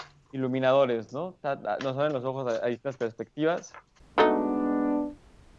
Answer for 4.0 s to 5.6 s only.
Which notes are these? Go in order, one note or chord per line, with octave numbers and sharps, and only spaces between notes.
F#3 G#3 A3 B3 D4 D#4